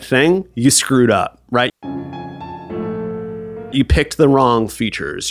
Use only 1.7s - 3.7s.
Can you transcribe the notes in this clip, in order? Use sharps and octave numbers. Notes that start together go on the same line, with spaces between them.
G1 F2 C#3 F3 G#5
G#5
A5
A#1 G#2 F3 A3
A#3